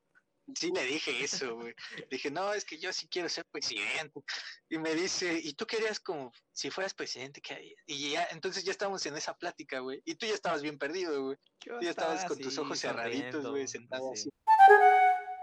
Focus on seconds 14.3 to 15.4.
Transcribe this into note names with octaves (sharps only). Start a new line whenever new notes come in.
A5
G5
G#4
F#5